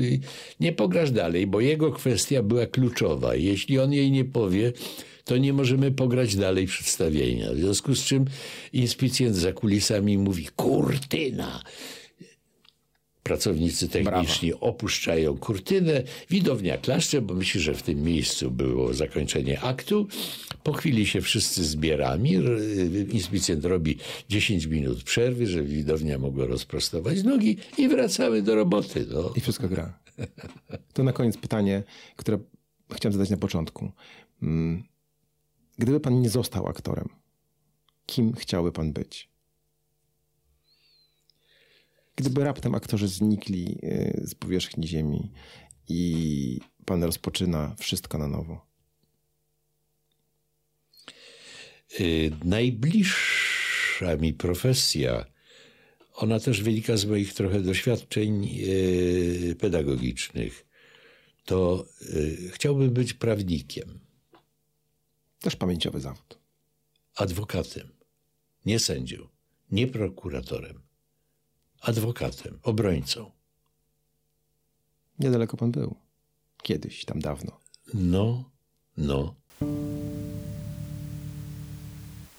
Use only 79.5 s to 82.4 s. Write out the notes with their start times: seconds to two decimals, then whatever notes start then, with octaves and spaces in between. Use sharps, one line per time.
79.61 D1 G#1 D3 D4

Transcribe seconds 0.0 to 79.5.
i nie pograsz dalej, bo jego kwestia była kluczowa. Jeśli on jej nie powie, to nie możemy pograć dalej przedstawienia. W związku z czym inspicjent za kulisami mówi kurtyna. Pracownicy techniczni opuszczają kurtynę, widownia klaszcze, bo myśli, że w tym miejscu było zakończenie aktu. Po chwili się wszyscy zbieramy. Inspicjent robi 10 minut przerwy, żeby widownia mogła rozprostować nogi i wracamy do roboty. No. I wszystko gra. To na koniec pytanie, które chciałem zadać na początku. Mm, Gdyby pan nie został aktorem, kim chciałby pan być? Gdyby raptem aktorzy znikli y, z powierzchni ziemi i pan rozpoczyna wszystko na nowo. Y, najbliższa mi profesja, ona też wynika z moich trochę doświadczeń y, pedagogicznych, to chciałbym być prawnikiem, Też pamięciowy zawód. adwokatem, nie sędzią, nie prokuratorem, adwokatem, obrońcą. Niedaleko pan był. Kiedyś, tam dawno. No, no,